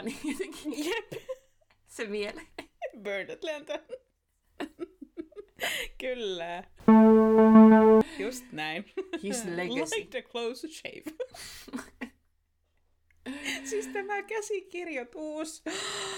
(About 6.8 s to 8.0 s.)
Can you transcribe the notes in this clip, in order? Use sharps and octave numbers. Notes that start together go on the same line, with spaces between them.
A3
A3
A3
A3